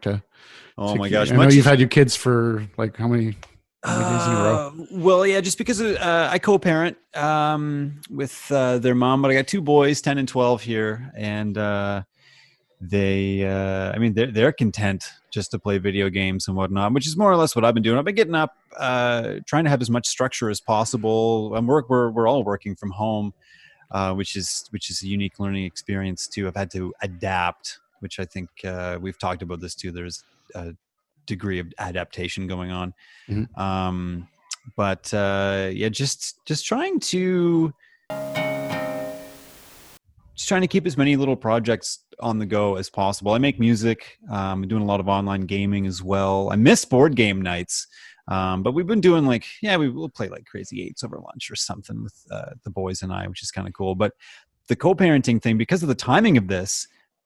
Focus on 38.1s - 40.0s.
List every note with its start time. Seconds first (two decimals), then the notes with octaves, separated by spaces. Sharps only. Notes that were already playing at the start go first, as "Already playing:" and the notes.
Already playing: C#3 F3 G#3 F5
38.35 C#3 F3 G#3 C4 F#5
38.69 C#3 F3 G#3 C4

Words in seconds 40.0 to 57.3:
just trying to keep as many little projects on the go as possible. I make music. Um, I'm doing a lot of online gaming as well. I miss board game nights. Um, but we've been doing like, yeah, we will play like crazy eights over lunch or something with uh, the boys and I, which is kind of cool. But the co-parenting thing because of the timing of this